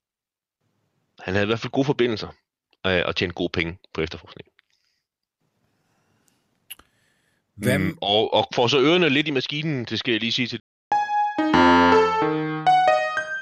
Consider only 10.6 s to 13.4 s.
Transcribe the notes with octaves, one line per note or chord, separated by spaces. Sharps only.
G#5
D#4
F2
A4
D#3
F#5
D#5
G6